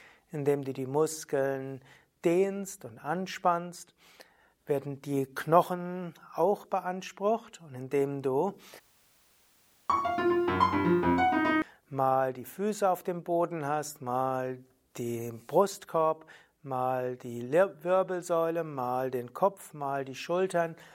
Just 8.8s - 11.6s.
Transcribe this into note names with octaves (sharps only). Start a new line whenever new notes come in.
C#6
F5
F4
F4
F#2
C6
G2
F3
F2
F#5
D#4
D#4